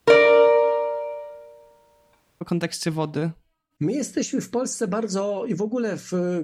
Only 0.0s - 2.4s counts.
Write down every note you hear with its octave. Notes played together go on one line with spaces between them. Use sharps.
A#4 D5